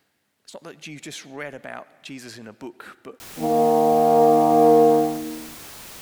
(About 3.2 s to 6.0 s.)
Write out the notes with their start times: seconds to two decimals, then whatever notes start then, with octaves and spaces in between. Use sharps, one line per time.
3.39 D#3 A#3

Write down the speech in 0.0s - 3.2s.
It's not that you've just read about Jesus in a book, but